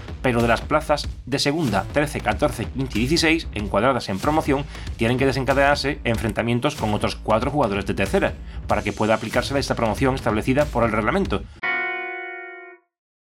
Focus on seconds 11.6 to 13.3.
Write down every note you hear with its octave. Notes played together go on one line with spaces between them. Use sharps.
F4 F#4 B4